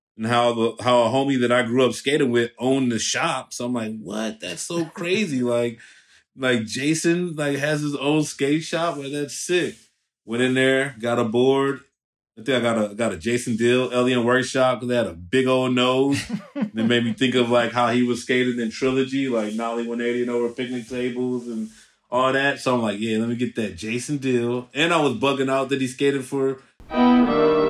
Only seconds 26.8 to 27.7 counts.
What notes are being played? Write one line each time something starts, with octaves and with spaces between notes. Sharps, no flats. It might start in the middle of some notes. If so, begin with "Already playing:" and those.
B3 E4 D#5 G5
D#3 G3 A#3 D4 E5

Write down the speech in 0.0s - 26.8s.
and how the how a homie that I grew up skating with owned the shop. So I'm like, what? That's so crazy. like, like Jason like has his own skate shop. Well, that's sick. Went in there, got a board. I think I got a got a Jason Dill Alien Workshop because they had a big old nose. It made me think of like how he was skating in Trilogy, like Nollie 180 and over picnic tables and all that. So I'm like, yeah, let me get that Jason Dill. And I was bugging out that he skated for